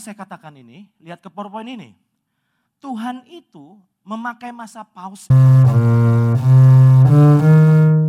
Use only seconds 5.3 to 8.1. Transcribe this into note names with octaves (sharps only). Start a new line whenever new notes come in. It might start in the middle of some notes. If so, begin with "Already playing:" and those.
Already playing: C3
A#2
C3
D3
D#3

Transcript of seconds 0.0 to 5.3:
saya katakan ini? Lihat ke PowerPoint ini. Tuhan itu memakai masa paus